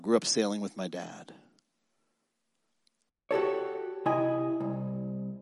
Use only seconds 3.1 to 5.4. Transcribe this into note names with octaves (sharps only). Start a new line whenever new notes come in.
F#4 G4 A4 C#5
C3 E4 D#5 G#5
C2